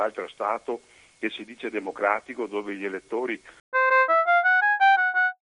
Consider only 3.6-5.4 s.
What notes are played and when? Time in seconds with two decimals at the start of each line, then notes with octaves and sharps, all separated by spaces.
3.74 C5
3.91 C5
4.09 E5
4.27 F5
4.45 F#5
4.62 G#5
4.80 G5
4.97 F#5
5.15 F#5